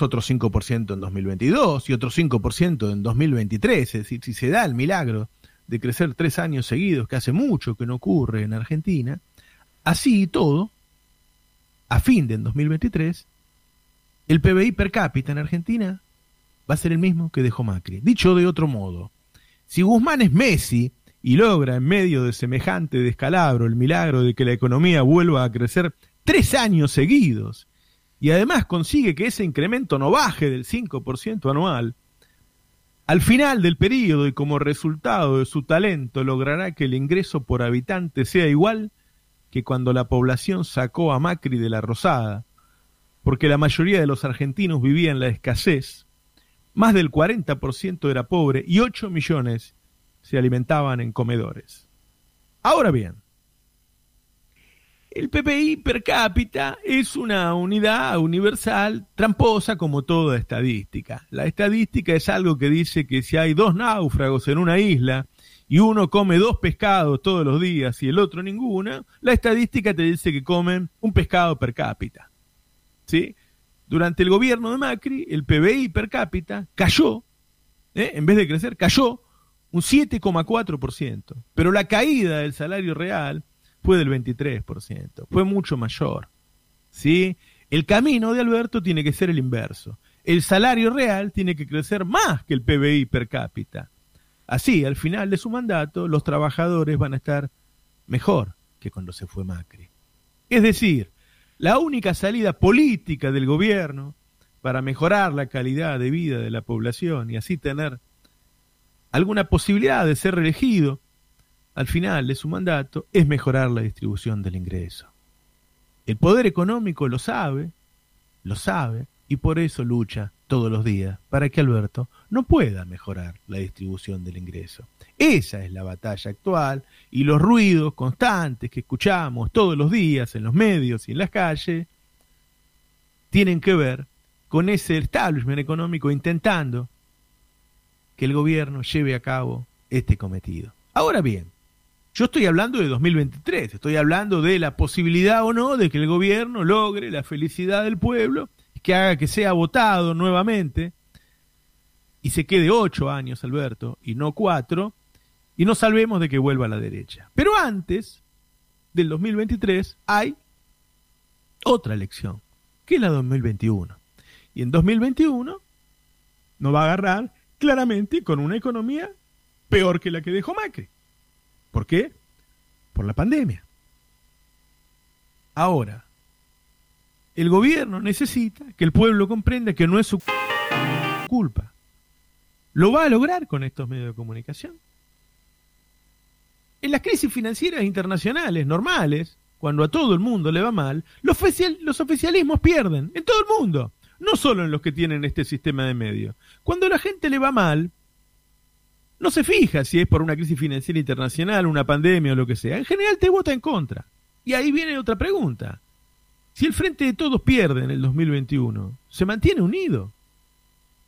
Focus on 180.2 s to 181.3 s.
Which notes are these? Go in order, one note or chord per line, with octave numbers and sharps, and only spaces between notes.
G#4 C5
A#4 D5
C3 D#3 A#3 D4 F4 G#4
G4
G4